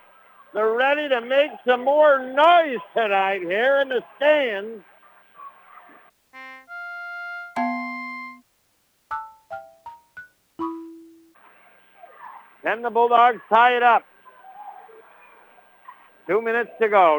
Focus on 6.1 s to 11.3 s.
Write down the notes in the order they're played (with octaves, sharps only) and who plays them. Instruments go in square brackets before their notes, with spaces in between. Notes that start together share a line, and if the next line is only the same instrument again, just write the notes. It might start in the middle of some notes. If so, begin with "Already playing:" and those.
[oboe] C4
F5
[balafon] B3 F5 A5 [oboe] C6
[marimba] A5 D6 E6 F#6
E5 G5 F6
A#5
F#6
E4 B5 C#6 D#6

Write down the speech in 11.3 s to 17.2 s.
Can the Bulldogs tie it up? Two minutes to go.